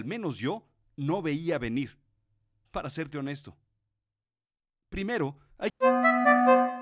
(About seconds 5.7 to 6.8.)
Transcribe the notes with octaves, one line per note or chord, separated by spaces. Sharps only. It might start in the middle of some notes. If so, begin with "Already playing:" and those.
B3 C5
E5
B3 D5
C5